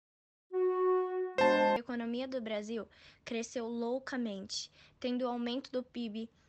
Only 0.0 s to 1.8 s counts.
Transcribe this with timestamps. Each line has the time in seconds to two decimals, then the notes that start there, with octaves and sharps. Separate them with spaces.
0.53 F#4
1.38 G#3 B3 D4 C5 A5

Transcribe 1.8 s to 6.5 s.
economia do Brasil cresceu loucamente, tendo aumento do PIB,